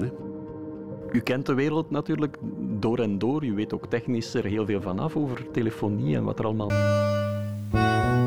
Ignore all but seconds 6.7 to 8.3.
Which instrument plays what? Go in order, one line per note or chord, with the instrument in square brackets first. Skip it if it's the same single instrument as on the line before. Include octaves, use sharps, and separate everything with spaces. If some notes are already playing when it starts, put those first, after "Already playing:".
Already playing: [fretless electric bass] G#2 [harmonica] D4
[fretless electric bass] A2 [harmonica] F#4
[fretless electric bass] B2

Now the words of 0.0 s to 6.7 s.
Hè. U kent de wereld natuurlijk door en door. U weet ook technisch er heel veel van af over telefonie en wat er allemaal